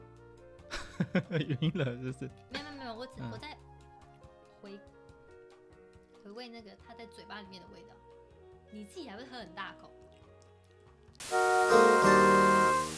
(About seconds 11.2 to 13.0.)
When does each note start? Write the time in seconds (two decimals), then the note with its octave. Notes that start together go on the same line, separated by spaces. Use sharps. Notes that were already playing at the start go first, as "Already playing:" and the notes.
11.32 F#4 A#4 D#5 F#5
11.70 G#3 A#3 D#4 A4 C5
12.02 D#2 G3 D4 C5 A5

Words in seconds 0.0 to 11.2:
哎，晕 了是不是？没有没有没有，我只我在回回味那个它在嘴巴里面的味道。你自己还会喝很大口？